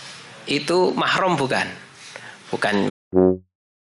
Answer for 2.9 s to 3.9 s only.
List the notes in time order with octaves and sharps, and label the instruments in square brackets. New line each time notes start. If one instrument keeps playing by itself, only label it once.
[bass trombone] F#2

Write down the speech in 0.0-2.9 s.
itu mahram bukan? Bukan